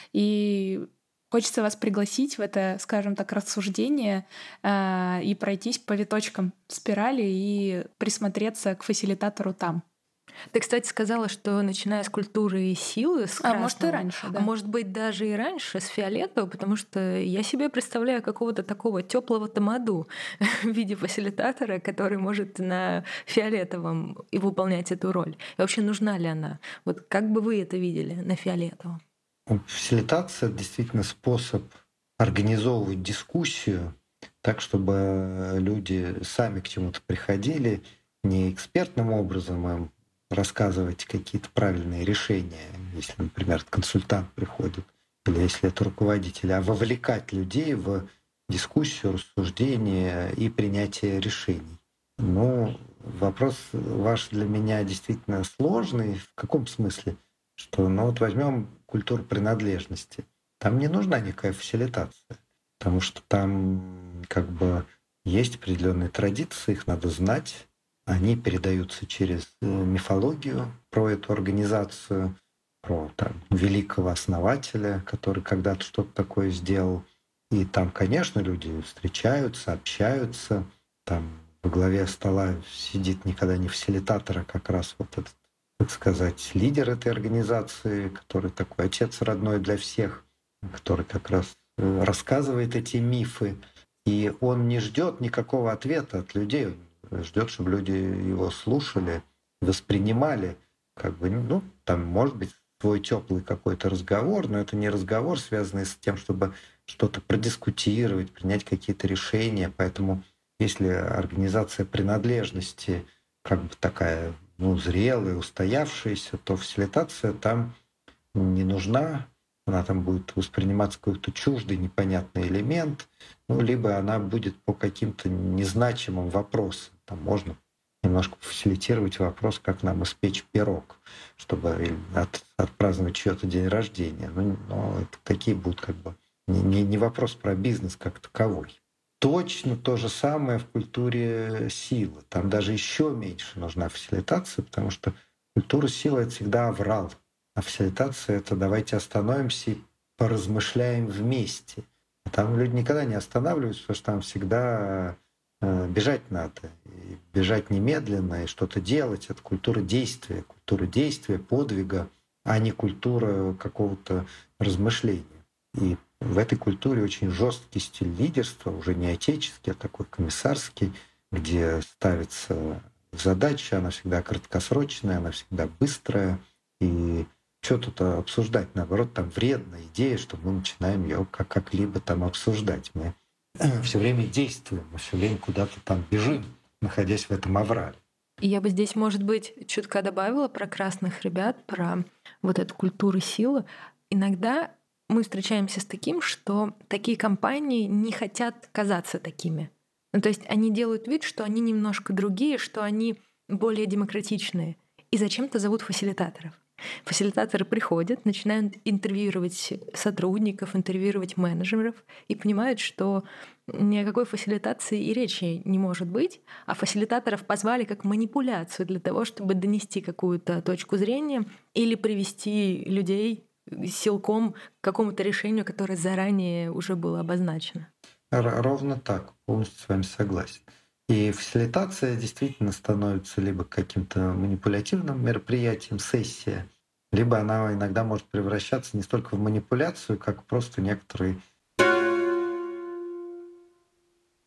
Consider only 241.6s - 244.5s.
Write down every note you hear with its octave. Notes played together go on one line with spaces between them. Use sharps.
F4 F#4 C#5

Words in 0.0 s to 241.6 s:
И Хочется вас пригласить в это, скажем так, рассуждение э, и пройтись по виточкам спирали и присмотреться к фасилитатору там. Ты, кстати, сказала, что начиная с культуры и силы, с красного, а может и раньше, да. А может быть даже и раньше, с фиолетового, потому что я себе представляю какого-то такого теплого тамаду в виде фасилитатора, который может на фиолетовом и выполнять эту роль. И вообще нужна ли она? Вот как бы вы это видели на фиолетовом? Фасилитация— действительно способ организовывать дискуссию так, чтобы люди сами к чему-то приходили, не экспертным образом им рассказывать какие-то правильные решения, если, например, консультант приходит, или если это руководитель, а вовлекать людей в дискуссию, рассуждение и принятие решений. Ну, вопрос ваш для меня действительно сложный. В каком смысле? Что, ну вот возьмем культуру принадлежности. Там не нужна никакая фасилитация, потому что там как бы есть определенные традиции, их надо знать. Они передаются через э, мифологию про эту организацию, про там, великого основателя, который когда-то что-то такое сделал. И там, конечно, люди встречаются, общаются. Там во главе стола сидит никогда не фасилитатор, а как раз вот этот так сказать, лидер этой организации, который такой отец родной для всех, который как раз э, рассказывает эти мифы. И он не ждет никакого ответа от людей, он ждет, чтобы люди его слушали, воспринимали, как бы, ну, там, может быть, свой теплый какой-то разговор, но это не разговор, связанный с тем, чтобы что-то продискутировать, принять какие-то решения. Поэтому если организация принадлежности как бы такая ну, зрелые, устоявшиеся, то фасилитация там не нужна, она там будет восприниматься какой-то чуждый, непонятный элемент, ну, либо она будет по каким-то незначимым вопросам. Там можно немножко фасилитировать вопрос, как нам испечь пирог, чтобы от, отпраздновать чье-то день рождения. Ну, но это такие будут как бы не, не вопрос про бизнес как таковой. Точно то же самое в культуре силы. Там даже еще меньше нужна фасилитация, потому что культура силы— это всегда аврал. А фасилитация— это давайте остановимся и поразмышляем вместе. А там люди никогда не останавливаются, потому что там всегда э, бежать надо. И бежать немедленно и что-то делать. Это культура действия, культура действия, подвига, а не культура какого-то размышления. И в этой культуре очень жесткий стиль лидерства, уже не отеческий, а такой комиссарский, где ставится задача, она всегда краткосрочная, она всегда быстрая. И что тут обсуждать? Наоборот, там вредная идея, что мы начинаем ее как- как-либо там обсуждать. Мы все время действуем, мы все время куда-то там бежим, находясь в этом аврале. И я бы здесь, может быть, чутка добавила про красных ребят, про вот эту культуру силы. Иногда мы встречаемся с таким, что такие компании не хотят казаться такими. Ну, то есть они делают вид, что они немножко другие, что они более демократичные. И зачем-то зовут фасилитаторов. Фасилитаторы приходят, начинают интервьюировать сотрудников, интервьюировать менеджеров и понимают, что ни о какой фасилитации и речи не может быть, а фасилитаторов позвали как манипуляцию для того, чтобы донести какую-то точку зрения или привести людей силком к какому-то решению, которое заранее уже было обозначено. Ровно так, полностью с вами согласен. И фасилитация действительно становится либо каким-то манипулятивным мероприятием, сессия, либо она иногда может превращаться не столько в манипуляцию, как просто некоторый